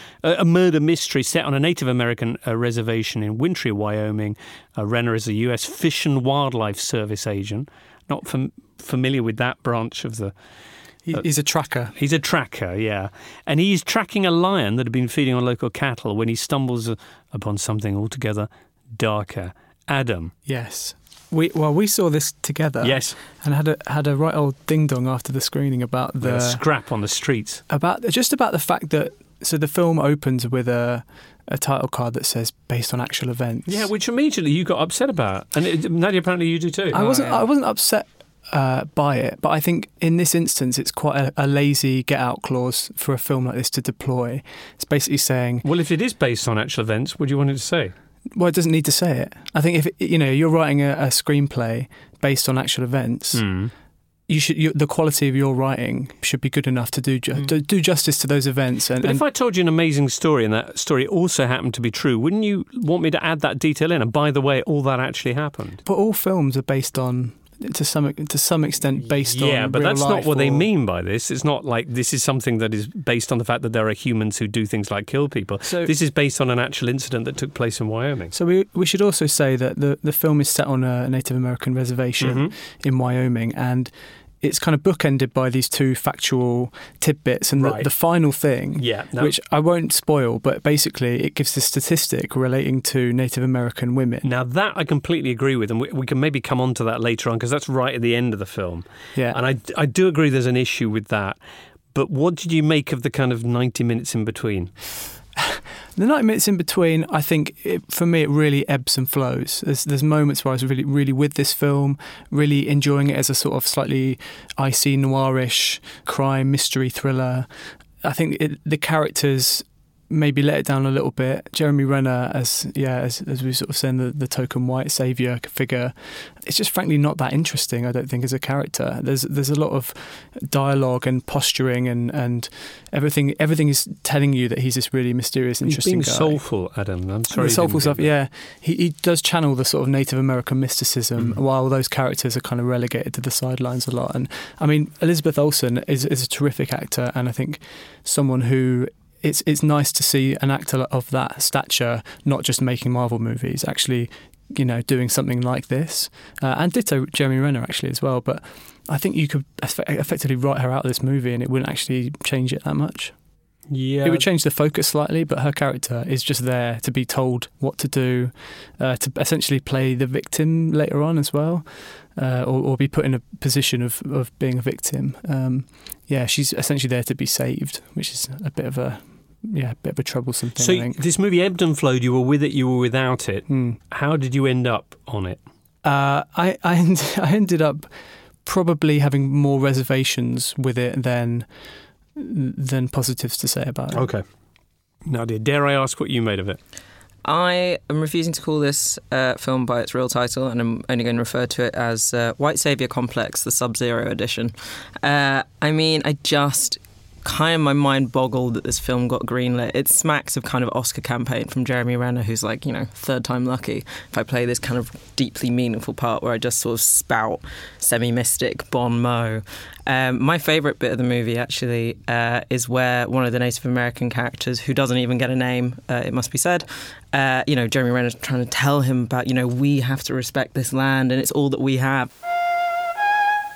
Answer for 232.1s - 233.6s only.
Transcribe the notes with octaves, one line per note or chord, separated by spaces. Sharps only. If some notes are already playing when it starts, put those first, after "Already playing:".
F5
G#5